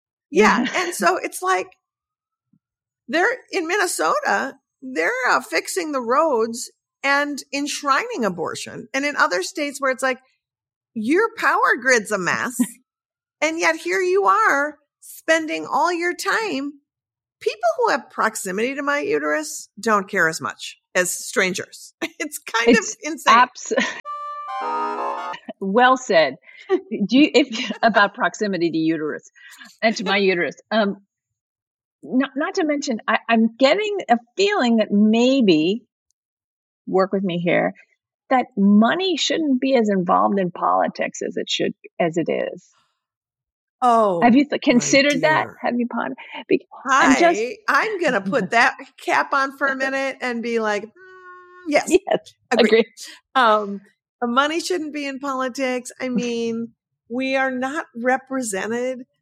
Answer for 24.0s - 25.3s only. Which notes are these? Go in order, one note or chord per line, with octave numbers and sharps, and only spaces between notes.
D5
F#5 G5 C6
B3 D#4 G#4 E6 F6
F4 C#5 A5
F5 A5 C#6 D#6 F#6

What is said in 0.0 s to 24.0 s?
yeah. and so it's like they're in Minnesota they're uh, fixing the roads and enshrining abortion. And in other states where it's like, your power grid's a mess. and yet here you are spending all your time. People who have proximity to my uterus don't care as much as strangers. It's kind It's of insane. Abs-